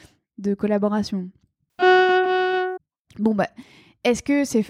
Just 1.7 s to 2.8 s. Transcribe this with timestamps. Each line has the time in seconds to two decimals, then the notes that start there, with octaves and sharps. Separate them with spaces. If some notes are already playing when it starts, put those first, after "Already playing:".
1.80 F#4
2.25 F#4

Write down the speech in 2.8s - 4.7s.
Bon, bah, est-ce que c'est.